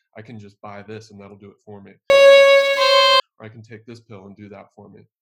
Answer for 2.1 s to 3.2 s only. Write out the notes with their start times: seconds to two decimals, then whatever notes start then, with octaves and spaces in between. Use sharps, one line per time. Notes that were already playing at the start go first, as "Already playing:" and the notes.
Already playing: C#5
2.78 C5